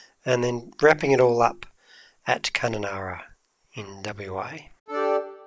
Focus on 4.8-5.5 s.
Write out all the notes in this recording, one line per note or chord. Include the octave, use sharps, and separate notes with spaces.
D4 G4 A4 D5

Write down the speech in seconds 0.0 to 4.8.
and then wrapping it all up at Kununurra in WA.